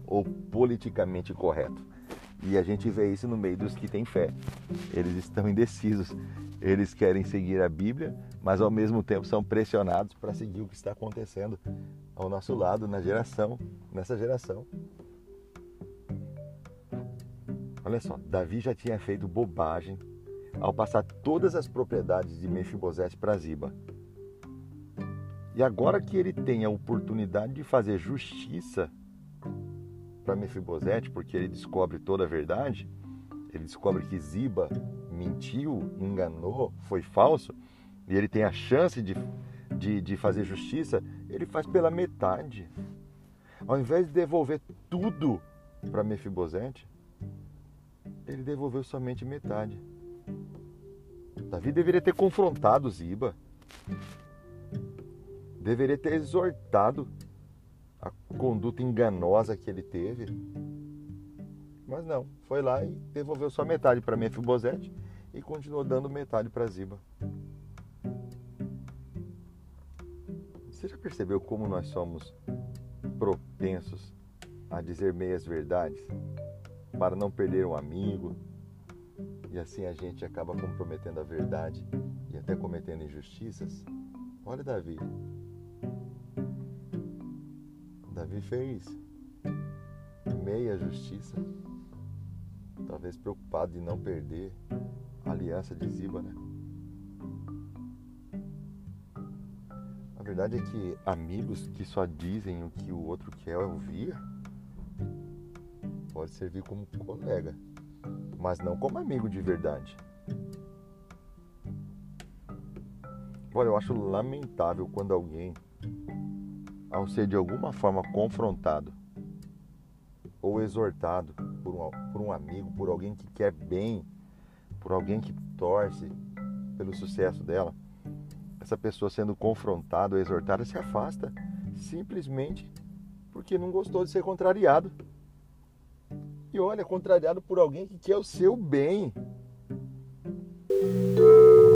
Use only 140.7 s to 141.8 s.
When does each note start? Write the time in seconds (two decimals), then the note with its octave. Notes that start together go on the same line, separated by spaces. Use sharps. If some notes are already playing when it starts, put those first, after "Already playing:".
Already playing: G4 B4
140.81 B2 F#3
141.17 F#4 A4
141.53 A2 E3